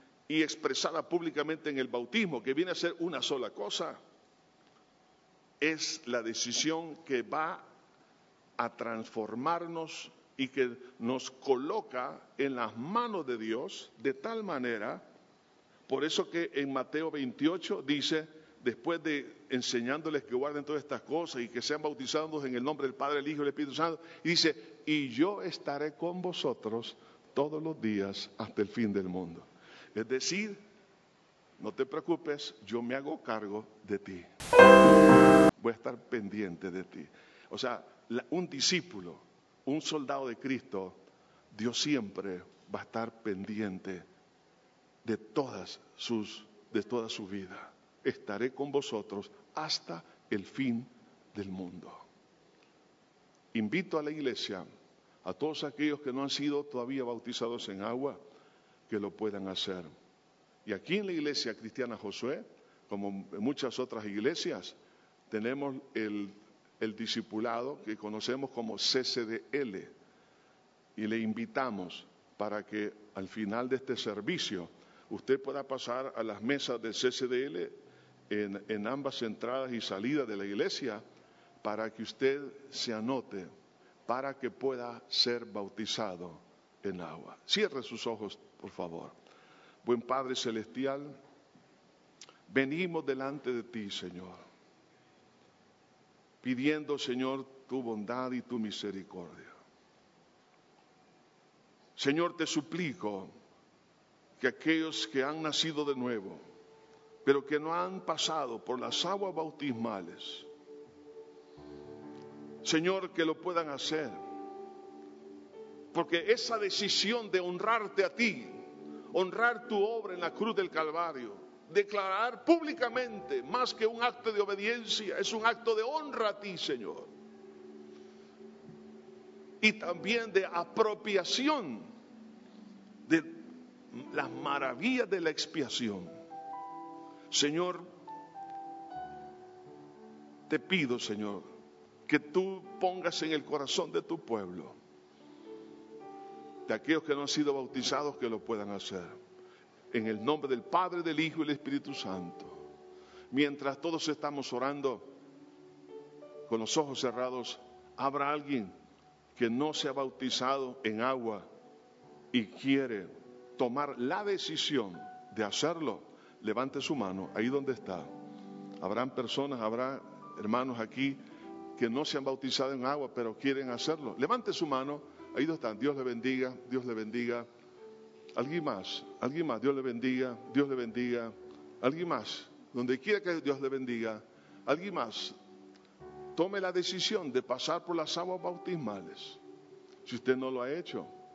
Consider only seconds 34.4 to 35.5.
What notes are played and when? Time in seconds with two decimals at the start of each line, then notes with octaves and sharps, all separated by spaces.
34.53 B4
34.59 C2 C5
34.84 D#3
35.09 C3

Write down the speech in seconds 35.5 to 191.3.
voy a estar pendiente de ti. O sea, un discípulo, un soldado de Cristo, Dios siempre va a estar pendiente de todas sus de toda su vida. Estaré con vosotros hasta el fin del mundo. Invito a la iglesia, a todos aquellos que no han sido todavía bautizados en agua, que lo puedan hacer. Y aquí en la iglesia cristiana Josué, como en muchas otras iglesias, tenemos el, discipulado que conocemos como CCDL, y le invitamos para que al final de este servicio usted pueda pasar a las mesas del CCDL en ambas entradas y salidas de la iglesia para que usted se anote, para que pueda ser bautizado en agua. Cierre sus ojos, por favor. Buen Padre Celestial, venimos delante de ti, Señor, pidiendo, Señor, tu bondad y tu misericordia. Señor, te suplico que aquellos que han nacido de nuevo, pero que no han pasado por las aguas bautismales, Señor, que lo puedan hacer. Porque esa decisión de honrarte a ti, honrar tu obra en la cruz del Calvario, declarar públicamente, más que un acto de obediencia, es un acto de honra a ti, Señor y también de apropiación de las maravillas de la expiación. Señor, te pido, Señor, que tú pongas en el corazón de tu pueblo, de aquellos que no han sido bautizados, que lo puedan hacer. En el nombre del Padre, del Hijo y del Espíritu Santo. Mientras todos estamos orando con los ojos cerrados, habrá alguien que no se ha bautizado en agua y quiere tomar la decisión de hacerlo, levante su mano ahí donde está. Habrán personas, habrá hermanos aquí que no se han bautizado en agua, pero quieren hacerlo. Levante su mano, ahí donde están. Dios le bendiga, Dios le bendiga. Alguien más, alguien más, Dios le bendiga, Dios le bendiga. Alguien más, donde quiera que Dios le bendiga. Alguien más, tome la decisión de pasar por las aguas bautismales. Si usted no lo ha hecho,